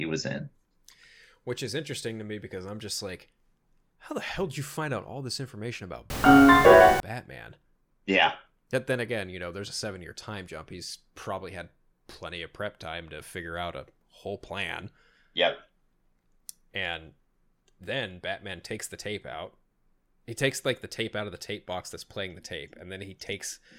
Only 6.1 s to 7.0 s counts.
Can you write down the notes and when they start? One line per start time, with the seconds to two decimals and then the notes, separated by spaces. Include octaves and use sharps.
6.24 C#3 F#5 F6
6.48 C6 A6
6.65 E4 F#4 G4 B4 C#5
6.80 F#5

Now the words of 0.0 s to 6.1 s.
he was in. Which is interesting to me because I'm just like, how the hell did you find out all this information about